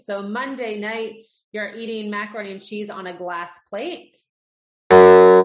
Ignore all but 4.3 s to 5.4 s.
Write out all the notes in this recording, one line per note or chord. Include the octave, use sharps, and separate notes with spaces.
F#2